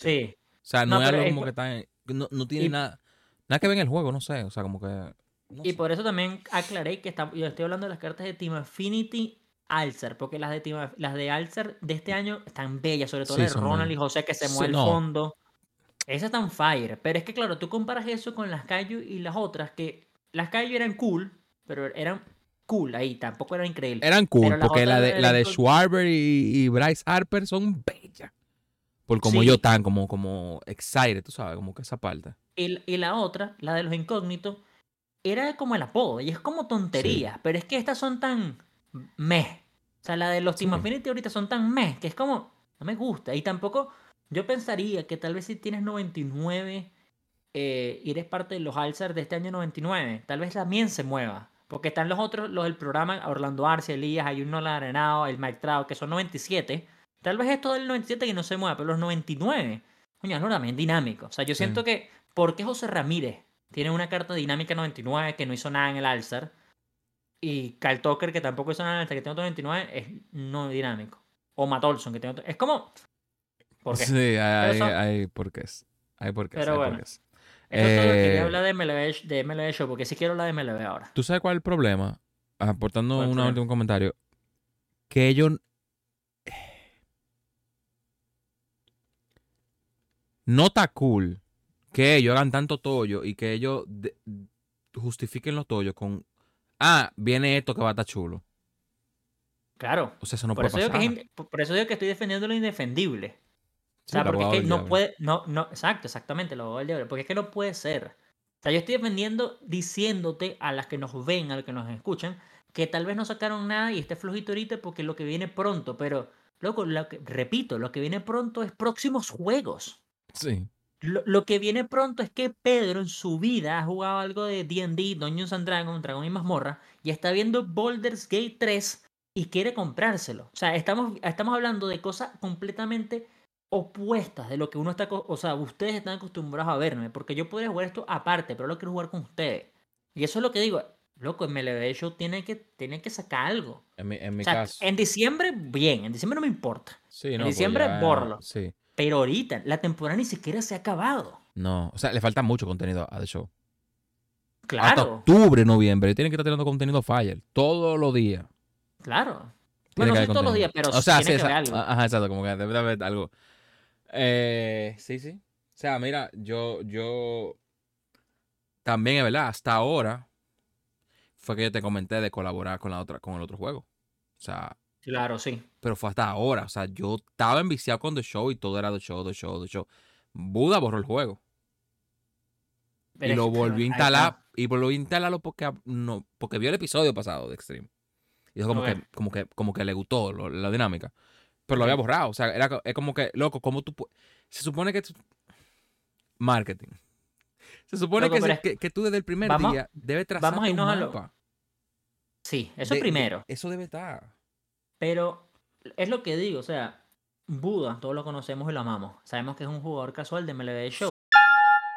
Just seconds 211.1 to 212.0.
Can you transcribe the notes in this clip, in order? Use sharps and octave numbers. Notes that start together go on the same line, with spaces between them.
G#5 F6 A6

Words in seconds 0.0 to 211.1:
Sí. O sea, no, es algo como que está... No, no tiene nada... Nada que ver en el juego, no sé. O sea, como que... y por eso también aclaré que está, yo estoy hablando de las cartas de Team Affinity Alcer, porque las de Team, las de Alcer de este año están bellas, sobre todo de Ronald y José que se mueve el fondo. Esas están fire, pero es que claro, tú comparas eso con las Kaiju y las otras que las Kaiju eran cool, pero eran cool ahí, tampoco eran increíbles. Eran cool, porque la de, la de Schwarber y, Bryce Harper son bellas. Por como yo tan, como, como excited, tú sabes, como que esa parte. Y, y, la otra, la de los incógnitos, era como el apodo, y es como tontería, pero es que estas son tan meh. O sea, la de los Team Affinity ahorita son tan meh, que es como, no me gusta. Y tampoco, yo pensaría que tal vez si tienes 99 eh, y eres parte de los Alzar de este año 99, tal vez también se mueva. Porque están los otros, los del programa, Orlando Arce, Elías, hay uno Arenado, el Mike Trout, que son 97. Tal vez esto del 97 que no se mueva, pero los 99, coño, no también dinámico. O sea, yo siento que, ¿por qué José Ramírez tiene una carta dinámica 99 que no hizo nada en el Alzar? Y Kyle Tucker, que tampoco hizo nada en el que tiene otro 99, es no dinámico. O Matt Olson, que tiene otro. Es como. ¿Por qué? Sí, hay, hay, por qué. Hay por qué. Pero bueno. Eso es todo quería eh, hablar de MLB, de MLB Show, porque sí quiero hablar de MLB ahora. ¿Tú sabes cuál es el problema? Aportando un último comentario. Que ellos... No está cool que ellos hagan tanto tollo y que ellos justifiquen los tollos con... Ah, viene esto que va a estar chulo. Claro. O sea, eso no puede pasar. por eso digo que estoy defendiendo lo indefendible. O sea, porque es que no puede, no, no, exacto, exactamente, lo porque es que no puede ser. O sea, yo estoy defendiendo, diciéndote a las que nos ven, a las que nos escuchan, que tal vez no sacaron nada y esté flojito ahorita porque lo que viene pronto, pero, loco, lo que, repito, lo que viene pronto es próximos juegos. Sí. Lo, que viene pronto es que Pedro en su vida ha jugado algo de D&D, Dungeons and Dragons, Dragon y Mazmorra, y está viendo Baldur's Gate 3 y quiere comprárselo. O sea, estamos, estamos hablando de cosas completamente opuestas de lo que uno está, o sea, ustedes están acostumbrados a verme, porque yo podría jugar esto aparte, pero lo quiero jugar con ustedes. Y eso es lo que digo, loco, MLB Show tiene que, tiene que sacar algo. En mi, en mi caso. En diciembre, bien, en diciembre no me importa. Sí, en pues diciembre, borlo. Sí. Pero ahorita, la temporada ni siquiera se ha acabado. No, o sea, le falta mucho contenido a The Show. Claro. Hasta octubre, noviembre, tienen que estar tirando contenido Fire todos los días. Claro. Bueno, no todos los días, pero o sea, tiene que algo. Ajá, exacto, como que debe haber algo. Eh, sí, sí. O sea, mira, yo, yo también es verdad, hasta ahora fue que yo te comenté de colaborar con la otra, con el otro juego. O sea. Claro, sí. Pero fue hasta ahora. O sea, yo estaba enviciado con The Show y todo era The Show, The Show, The Show. Buda borró el juego. y lo volvió a instalar. Y volvió a instalarlo porque, no, porque vio el episodio pasado de Extreme. Y dijo como, que, como, que, como que le gustó la dinámica. Pero lo había borrado. O sea, era, es como que, loco, ¿cómo tú Se supone que. Marketing. Se supone que, que, tú desde el primer día debes trazar vamos a irnos un mapa. Sí, eso primero. Eso debe estar. Pero es lo que digo, o sea, Buda, todos lo conocemos y lo amamos. Sabemos que es un jugador casual de MLB Show.